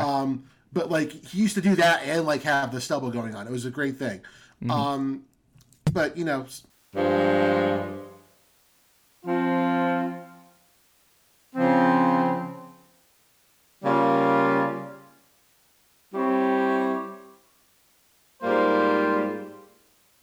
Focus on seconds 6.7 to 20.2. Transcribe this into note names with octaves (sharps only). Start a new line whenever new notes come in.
G2 F3 G#3
F3 C4 F4
C#3 F3 C4
C#3 G3 A#3 F4
G3 C4 E4 G4 C#5
G#2 G3 A#3 F4 C5